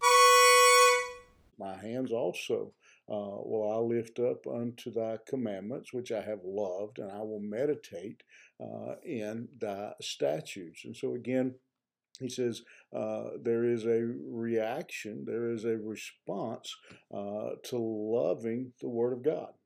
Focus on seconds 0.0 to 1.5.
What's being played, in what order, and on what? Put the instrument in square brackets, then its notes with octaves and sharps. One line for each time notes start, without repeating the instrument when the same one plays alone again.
[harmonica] B4 C#6